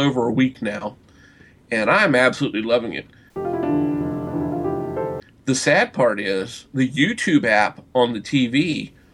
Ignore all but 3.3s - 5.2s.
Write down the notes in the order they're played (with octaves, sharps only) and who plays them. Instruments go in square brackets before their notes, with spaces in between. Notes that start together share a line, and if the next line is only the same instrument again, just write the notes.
[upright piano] F1 G4
F4
E4
D4 F4
E2 D3
F1
D4
E2 D3
E4
F4
F1 E4 G4
A4 C5
D3